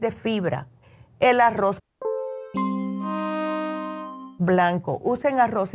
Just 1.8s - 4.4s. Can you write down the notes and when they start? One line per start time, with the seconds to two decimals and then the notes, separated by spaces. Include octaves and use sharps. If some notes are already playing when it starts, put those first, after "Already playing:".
2.02 A4 C5
2.54 G3 C4 C6
3.04 D#4